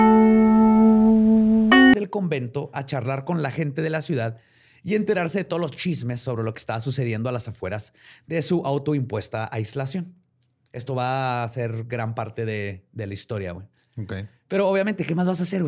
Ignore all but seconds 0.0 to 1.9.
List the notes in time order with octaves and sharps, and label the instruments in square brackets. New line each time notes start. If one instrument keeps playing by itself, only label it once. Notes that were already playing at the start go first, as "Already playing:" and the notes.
Already playing: [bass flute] A3 [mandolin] F#4 A4
[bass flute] C4 [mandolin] F#4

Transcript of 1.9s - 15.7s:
del convento a charlar con la gente de la ciudad y enterarse de todos los chismes sobre lo que estaba sucediendo a las afueras de su autoimpuesta aislación. Esto va a ser gran parte de, de la historia, güey. Pero obviamente, ¿qué más vas a hacer, güey?